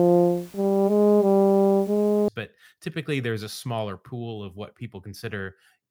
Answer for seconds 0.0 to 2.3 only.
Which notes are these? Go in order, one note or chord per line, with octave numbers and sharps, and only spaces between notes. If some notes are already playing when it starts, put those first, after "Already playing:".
Already playing: F3
G3
G#3
G3
G#3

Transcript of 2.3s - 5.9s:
but typically there's a smaller pool of what people consider